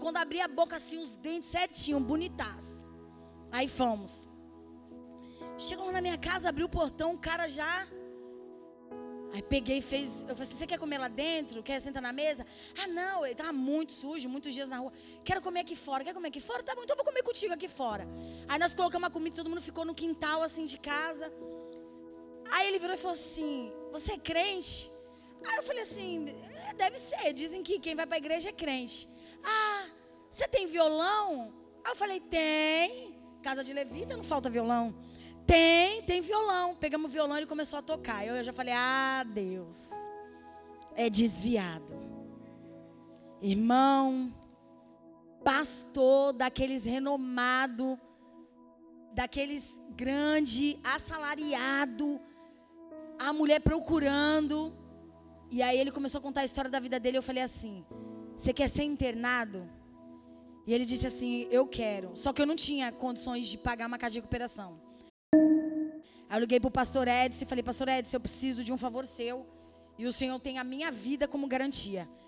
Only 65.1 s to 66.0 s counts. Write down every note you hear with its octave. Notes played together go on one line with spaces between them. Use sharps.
D#4